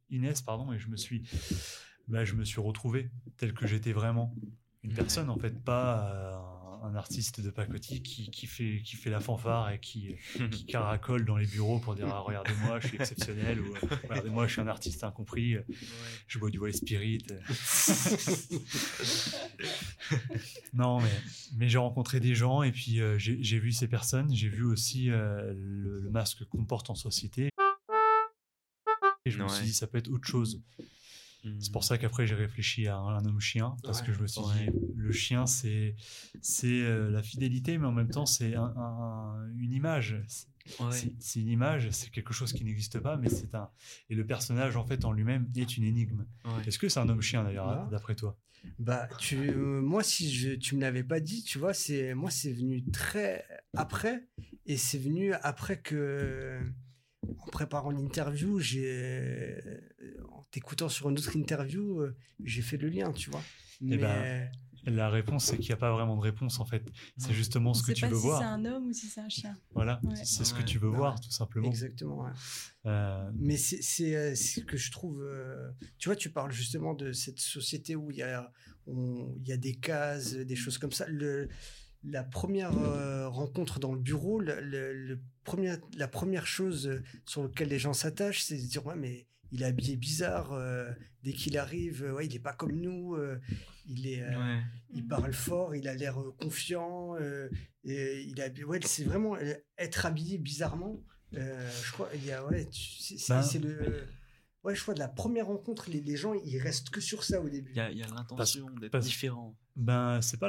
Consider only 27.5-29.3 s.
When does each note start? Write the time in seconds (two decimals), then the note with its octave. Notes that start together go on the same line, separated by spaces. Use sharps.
27.59 G4
27.91 A4
28.87 A4
29.03 G4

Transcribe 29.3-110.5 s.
et je me suis dit ça peut être autre chose. C'est pour ça qu'après j'ai réfléchi à un, un homme chien parce Ouais. que je me suis dit le chien c'est c'est euh, la fidélité mais en même temps c'est un- un- une image. C'est- Ouais. C'est c'est une image, c'est quelque chose qui n'existe pas, mais c'est un. Et le personnage, en fait, en lui-même, est une énigme. Ouais. Est-ce que c'est un homme-chien, d'ailleurs, Ouais. d'après toi? Bah, tu, euh, moi, si je, tu me l'avais pas dit, tu vois, c'est, moi, c'est venu très après, et c'est venu après que, en préparant l'interview, j'ai, euh, en t'écoutant sur une autre interview, euh, j'ai fait le lien, tu vois. Mais, ben, La réponse, c'est qu'il n'y a pas vraiment de réponse, en fait. C'est justement On ce que tu pas veux si voir. c'est un homme ou si c'est un chien. Voilà, Ouais. c'est ce que tu veux Ouais. voir, tout simplement. exactement. ouais. Euh, Mais c'est c'est, euh, ce que je trouve. euh, tu vois, tu parles justement de cette société où il y a, on- il y a des cases, des choses comme ça. Le, la première euh, rencontre dans le bureau, le, le- le premier, la première chose sur laquelle les gens s'attachent, c'est de se dire ouais, mais il est habillé bizarre. euh, dès qu'il arrive, euh, ouais, il est pas comme nous. il est. Ouais. il parle fort, il a l'air confiant, et il a, ouais, c'est vraiment être habillé bizarrement. je crois, il y a, ouais, c'est Ben- c'est le, ouais, je crois de la première rencontre, les, les gens, ils restent que sur ça au début. Il y a, y a l'intention d'être différent. ben, c'est pas